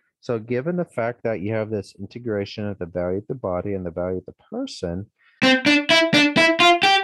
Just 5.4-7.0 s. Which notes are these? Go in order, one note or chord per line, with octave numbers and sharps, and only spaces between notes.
C4
D4
E4
D4
E4
F4
G4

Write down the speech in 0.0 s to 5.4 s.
So, given the fact that you have this integration of the value of the body and the value of the person,